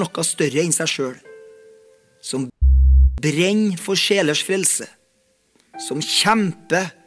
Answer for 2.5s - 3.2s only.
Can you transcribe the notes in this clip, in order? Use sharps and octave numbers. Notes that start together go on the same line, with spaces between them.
C2